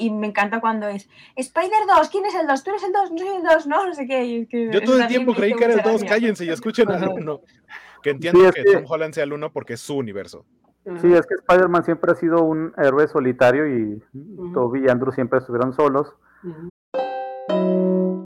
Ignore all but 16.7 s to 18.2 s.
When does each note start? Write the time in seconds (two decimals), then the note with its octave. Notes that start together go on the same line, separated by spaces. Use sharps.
16.94 G4 C5
17.49 F#3 E4 D#5